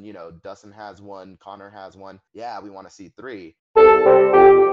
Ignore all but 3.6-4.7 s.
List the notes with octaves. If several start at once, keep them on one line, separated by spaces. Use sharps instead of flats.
C2 A4
C3 G3 C4
F2 G4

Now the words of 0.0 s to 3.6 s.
You know, Dustin has one, Conor has one. Yeah, we want to see three.